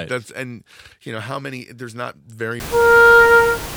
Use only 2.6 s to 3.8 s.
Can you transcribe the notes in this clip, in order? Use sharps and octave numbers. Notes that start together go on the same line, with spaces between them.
A#4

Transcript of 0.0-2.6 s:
Right. that's and you know how many? There's not very